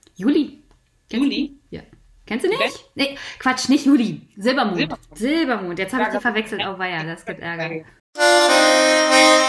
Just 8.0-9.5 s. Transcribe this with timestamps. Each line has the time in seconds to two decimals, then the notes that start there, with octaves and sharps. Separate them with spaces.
8.18 D4 F4
8.39 F4
8.48 C4 D#4
9.08 C4 D#4